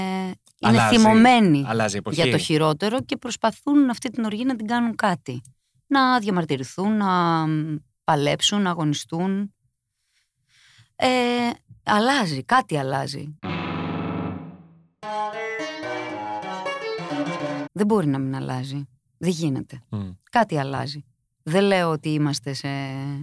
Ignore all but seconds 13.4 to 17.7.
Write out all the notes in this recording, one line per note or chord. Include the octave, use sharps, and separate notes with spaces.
F#2 E3
G#3
A3
D#4
A#2
G#2
F#3
C#5
A4
E3
C#3
E3
C#3